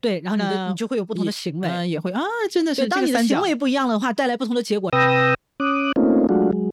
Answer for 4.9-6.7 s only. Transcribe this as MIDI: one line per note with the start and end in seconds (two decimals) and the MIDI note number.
4.93 5.34 48
4.93 5.34 71
4.93 5.34 79
4.93 5.34 87
4.93 5.34 88
4.93 5.34 94
5.60 5.92 61
5.60 5.92 86
5.60 5.92 87
5.60 5.92 90
5.96 6.27 57
5.96 6.27 58
5.96 6.27 60
5.96 6.27 61
5.96 6.27 63
5.96 6.27 65
6.29 6.51 54
6.29 6.51 56
6.29 6.51 57
6.29 6.51 62
6.29 6.51 65
6.29 6.51 66
6.53 6.70 54
6.53 6.70 56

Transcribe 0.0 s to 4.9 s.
对，然后你的你就会有不同的行为。嗯，也会啊，真的是，当你的行为不一样的话，带来不同的结果。